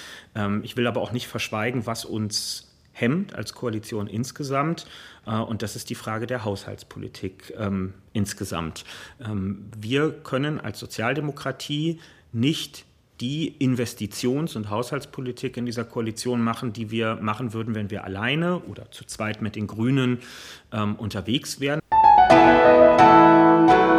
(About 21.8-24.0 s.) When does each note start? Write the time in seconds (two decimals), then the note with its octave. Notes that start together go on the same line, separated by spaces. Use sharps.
21.92 A5
22.04 G#5
22.18 F#5
22.30 E3 B3 E4 A4 E5
22.47 E5
22.65 D#5
22.82 E5
22.98 E3 A3 E4 A4 F#5
23.68 F#3 A3 E4 B4 F#5